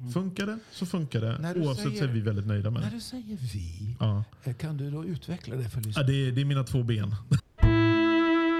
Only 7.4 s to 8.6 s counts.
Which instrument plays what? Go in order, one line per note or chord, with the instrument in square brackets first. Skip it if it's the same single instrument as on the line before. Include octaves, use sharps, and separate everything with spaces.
[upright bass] A2 [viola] E4